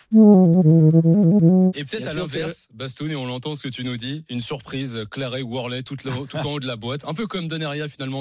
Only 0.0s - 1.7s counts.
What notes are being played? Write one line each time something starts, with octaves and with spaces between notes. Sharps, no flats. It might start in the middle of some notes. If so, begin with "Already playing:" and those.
A3
G#3
F#3
E3
F#3
D#3
E3
D#3
E3
E3
G#3
E3
G#3
E3
F#3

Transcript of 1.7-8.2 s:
Et peut-être à l'inverse, Bastoun, et on l'entend ce que tu nous dis, une surprise, Claret Worley, tout, le- tout en haut de la boîte, un peu comme Deneria finalement